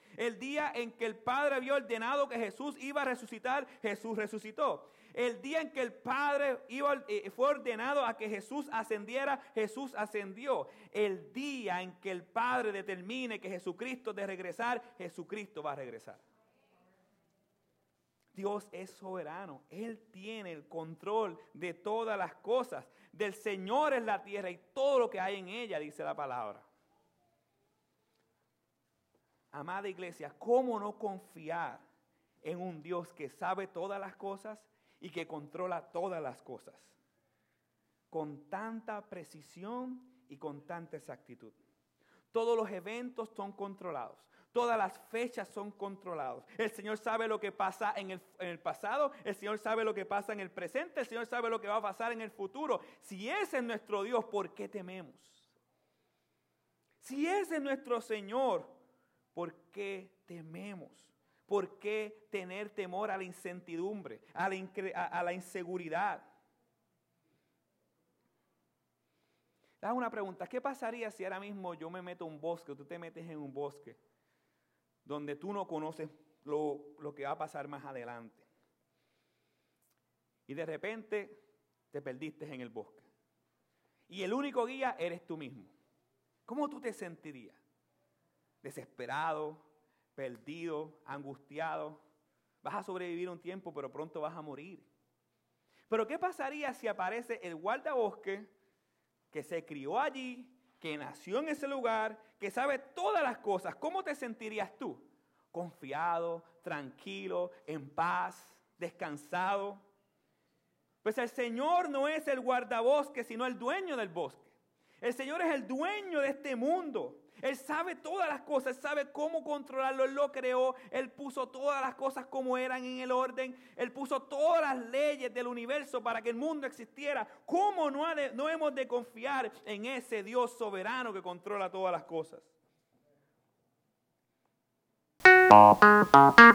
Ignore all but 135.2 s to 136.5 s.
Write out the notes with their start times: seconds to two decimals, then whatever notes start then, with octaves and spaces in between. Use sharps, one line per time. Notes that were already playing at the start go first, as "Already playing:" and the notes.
135.25 F#4
135.51 G#2
135.82 G#3
136.14 C#3
136.38 A#3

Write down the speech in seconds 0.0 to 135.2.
El día en que el Padre había ordenado que Jesús iba a resucitar, Jesús resucitó. El día en que el Padre iba, eh, fue ordenado a que Jesús ascendiera, Jesús ascendió. El día en que el Padre determine que Jesucristo de regresar, Jesucristo va a regresar. Dios es soberano, Él tiene el control de todas las cosas. Del Señor es la tierra y todo lo que hay en ella, dice la palabra. Amada iglesia, ¿cómo no confiar en un Dios que sabe todas las cosas y que controla todas las cosas? Con tanta precisión y con tanta exactitud. Todos los eventos son controlados. Todas las fechas son controlados. El Señor sabe lo que pasa en el, en el, pasado. El Señor sabe lo que pasa en el presente. El Señor sabe lo que va a pasar en el futuro. Si ese es nuestro Dios, ¿por qué tememos? Si ese es nuestro Señor, ¿Por qué tememos? ¿Por qué tener temor a la incertidumbre, a la, inseguridad? Le una pregunta, ¿qué pasaría si ahora mismo yo me meto en un bosque, tú te metes en un bosque, donde tú no conoces lo, lo que va a pasar más adelante? Y de repente te perdiste en el bosque. Y el único guía eres tú mismo. ¿Cómo tú te sentirías? desesperado, perdido, angustiado. Vas a sobrevivir un tiempo, pero pronto vas a morir. Pero ¿qué pasaría si aparece el guardabosque que se crió allí, que nació en ese lugar, que sabe todas las cosas? ¿Cómo te sentirías tú? Confiado, tranquilo, en paz, descansado. Pues el Señor no es el guardabosque, sino el dueño del bosque. El Señor es el dueño de este mundo. Él sabe todas las cosas, sabe cómo controlarlo, Él lo creó, Él puso todas las cosas como eran en el orden, Él puso todas las leyes del universo para que el mundo existiera. ¿Cómo no, no hemos de confiar en ese Dios soberano que controla todas las cosas?